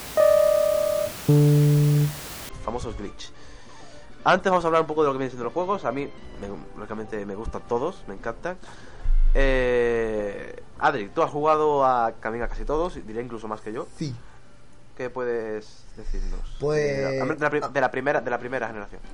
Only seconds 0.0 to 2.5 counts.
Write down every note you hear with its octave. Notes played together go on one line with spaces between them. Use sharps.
D5 D#5
D3